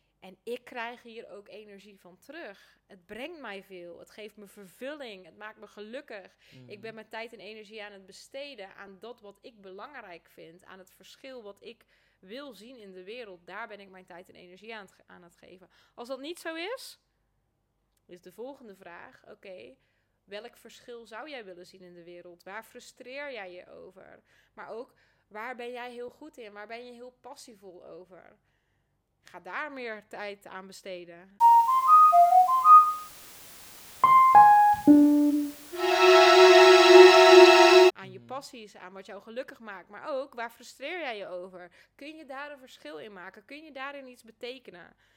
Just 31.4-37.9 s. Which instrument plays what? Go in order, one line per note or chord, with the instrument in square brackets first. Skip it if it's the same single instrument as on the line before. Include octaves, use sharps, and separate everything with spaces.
[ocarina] A#5
C6
D#6
F5
F#5
C6
D#6
[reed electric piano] C6
G#5
D4
[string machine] F4 F#4 E5 G#5 A#5 E6